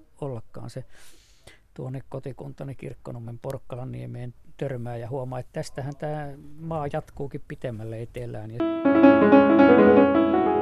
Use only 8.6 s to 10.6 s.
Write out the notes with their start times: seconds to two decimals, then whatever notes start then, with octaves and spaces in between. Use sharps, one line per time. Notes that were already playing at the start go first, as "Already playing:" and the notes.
Already playing: E4
8.85 C#4
8.95 E4
9.03 C#4
9.21 G#3
9.32 C#4
9.49 E4
9.59 C#4
9.69 B3
9.78 G#3
9.87 B3
9.96 C#4
10.15 E4
10.33 F#4
10.46 G#4